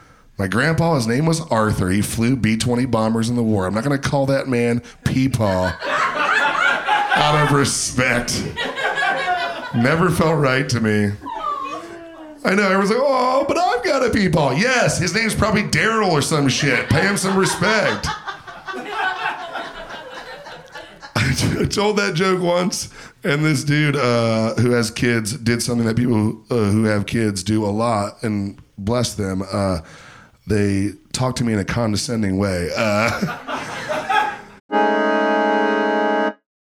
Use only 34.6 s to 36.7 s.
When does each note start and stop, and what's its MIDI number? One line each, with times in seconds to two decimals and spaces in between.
34.72 36.28 56
34.72 36.28 57
34.72 36.28 61
34.72 36.28 63
34.72 36.28 68